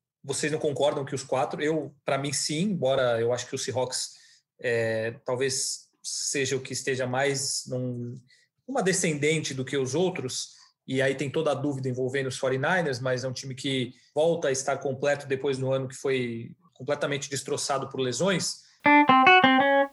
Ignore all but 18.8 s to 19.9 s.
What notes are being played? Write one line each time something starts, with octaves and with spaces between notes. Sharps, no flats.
D4
C4
F#4
C4
C#4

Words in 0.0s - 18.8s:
vocês não concordam que os quatro? Eu, para mim, sim, embora eu acho que o Seahawks é, talvez seja o que esteja mais num, uma descendente do que os outros, e aí tem toda a dúvida envolvendo os 49ers, mas é um time que volta a estar completo depois do ano que foi completamente destroçado por lesões.